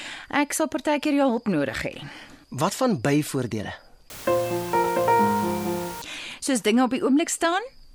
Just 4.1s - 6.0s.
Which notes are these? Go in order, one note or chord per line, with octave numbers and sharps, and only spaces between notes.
A#2 C5
F3
F3 A#4
A#4
A#2 C5
A#4
G#2
F3
F3